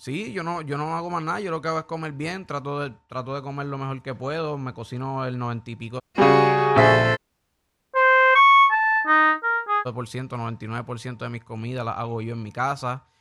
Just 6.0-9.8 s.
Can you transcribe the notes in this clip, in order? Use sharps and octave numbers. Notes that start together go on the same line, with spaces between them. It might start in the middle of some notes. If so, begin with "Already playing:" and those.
C#3 G3 F#4 G#4
A#1 A4 C5 E5 B6
C5
C#6
A5
D#4
A#4
G#4